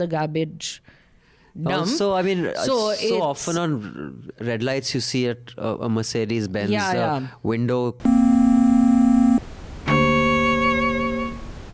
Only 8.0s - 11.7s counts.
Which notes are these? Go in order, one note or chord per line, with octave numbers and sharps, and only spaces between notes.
A#3 C4
D2 A#3 G4 C5 C#5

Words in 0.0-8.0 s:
the garbage. dump. Also, I mean, uh, so, often on red lights you see at uh, a Mercedes Benz, Yeah, the yeah. window